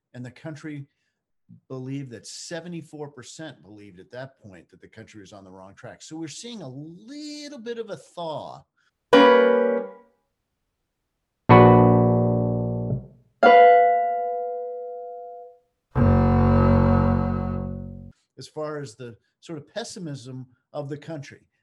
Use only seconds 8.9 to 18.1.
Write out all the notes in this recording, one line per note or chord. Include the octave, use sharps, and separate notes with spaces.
G3 A#3 C#4 B4
A#1 D4 F#4 B4
B4 F5
F#1 F#3